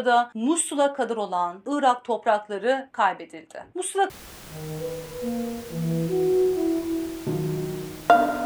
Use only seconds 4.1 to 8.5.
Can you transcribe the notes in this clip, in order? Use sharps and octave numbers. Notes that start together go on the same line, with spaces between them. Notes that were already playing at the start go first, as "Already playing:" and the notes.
D#3
B4
A#3
E3
F#4
E4
D#3 F3 F#3
B3 D4 D#4 F5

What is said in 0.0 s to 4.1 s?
da Musul'a kadar olan Irak toprakları kaybedildi. Musul'a